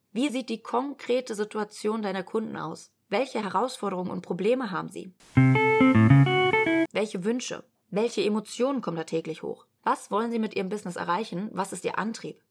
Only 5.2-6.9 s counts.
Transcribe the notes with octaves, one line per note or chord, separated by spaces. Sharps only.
C3
A4
C4
A2
C#3
F#4
A4
E4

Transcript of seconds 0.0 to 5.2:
Wie sieht die konkrete Situation deiner Kunden aus? Welche Herausforderungen und Probleme haben sie?